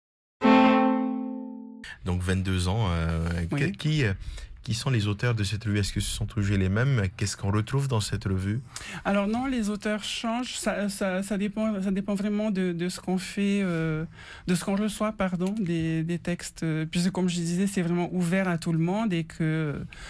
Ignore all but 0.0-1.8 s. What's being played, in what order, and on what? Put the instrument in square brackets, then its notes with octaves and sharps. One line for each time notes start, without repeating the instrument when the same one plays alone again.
[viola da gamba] A3 C4